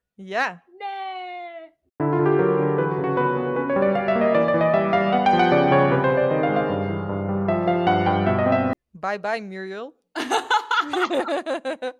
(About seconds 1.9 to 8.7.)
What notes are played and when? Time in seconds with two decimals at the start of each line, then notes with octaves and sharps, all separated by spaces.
2.00 D3 E4
2.13 F4
2.19 D3
2.26 G4
2.39 F#3 A#4
2.59 D3
2.78 E3 B4
2.91 F#4
2.98 C#3
3.04 F#4
3.17 B3 B4
3.37 B3
3.56 C#4 B4
3.70 C#5
3.76 G3
3.82 D5
3.95 G3 F5
4.08 E5
4.15 A#3
4.21 D#5
4.35 E3 D5
4.48 D5
4.54 E3
4.61 D#5
4.74 G3 E5
4.93 G3 F5
5.13 B3 F#5
5.26 G5
5.33 F3
5.39 F#5
5.52 C#3 D5
5.71 C#3 C#5
5.91 C3 B4
6.04 C5
6.11 C3
6.17 D5
6.30 D#3 D#5
6.43 F5
6.49 G#3
6.56 F5
6.69 G2
6.89 E3
7.09 G2
7.29 G3
7.48 F3 E5
7.67 F3 F5
7.86 G2 F#5
8.06 G2 G5
8.26 B2 E5
8.39 D#5
8.46 C4
8.52 E5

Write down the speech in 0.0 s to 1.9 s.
Ja. Nee.